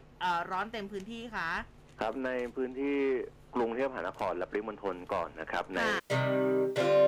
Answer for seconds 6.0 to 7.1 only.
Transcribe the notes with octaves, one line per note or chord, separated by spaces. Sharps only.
C3 D#3 G3
D3 G3 C4 F4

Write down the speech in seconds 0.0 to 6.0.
เอ่อร้อนเต็มพื้นที่คะครับในพื้นที่กรุงเทพมหานครและปริมณฑลก่อนนะครับ ใน